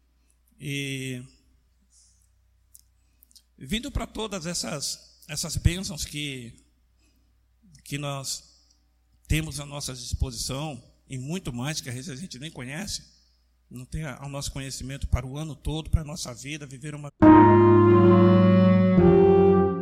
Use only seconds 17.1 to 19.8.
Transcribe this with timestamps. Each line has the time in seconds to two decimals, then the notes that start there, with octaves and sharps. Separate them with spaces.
17.22 G#2 A#3 D#4 F4
17.88 F#3
18.97 F#2 F3 G4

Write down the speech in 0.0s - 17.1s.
E vindo para todas essas, essas bênçãos que, que nós temos à nossa disposição, e muito mais que às vezes a gente nem conhece, não tem ao nosso conhecimento para o ano todo, para a nossa vida, viver uma